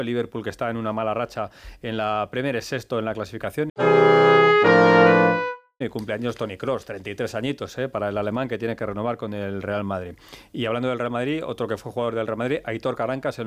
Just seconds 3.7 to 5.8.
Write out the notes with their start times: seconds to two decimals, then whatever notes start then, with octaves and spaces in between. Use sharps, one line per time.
3.79 C3 E3 G3 G#4
4.63 A2 F3 A#3 D4 A#4
5.05 B4